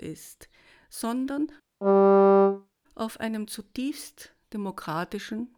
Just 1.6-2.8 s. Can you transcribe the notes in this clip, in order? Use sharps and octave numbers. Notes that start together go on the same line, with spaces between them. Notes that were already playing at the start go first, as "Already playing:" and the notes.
G3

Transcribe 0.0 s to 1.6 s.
ist, sondern